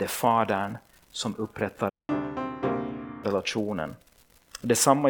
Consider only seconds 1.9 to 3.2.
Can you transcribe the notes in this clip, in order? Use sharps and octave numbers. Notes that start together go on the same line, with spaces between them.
D2 C3 G3 D4
C4
D2 C3 G3 A#3